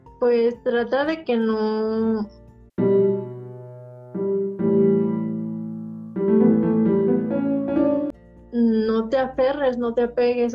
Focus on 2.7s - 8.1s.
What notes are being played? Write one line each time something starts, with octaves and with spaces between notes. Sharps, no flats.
B2 G3
G3
A2 E3 G3
G3
A3
A2 E3 B3
A3
G3
B3
C#4
C#4
D4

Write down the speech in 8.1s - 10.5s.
no te aferres, no te apegues.